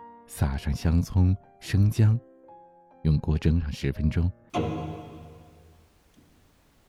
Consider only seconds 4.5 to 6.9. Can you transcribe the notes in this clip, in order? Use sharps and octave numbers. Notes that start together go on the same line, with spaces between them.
A1 E2 G#2 D#3 F4 D#6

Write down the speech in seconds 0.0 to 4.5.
撒上香葱、生姜，用锅蒸上十分钟，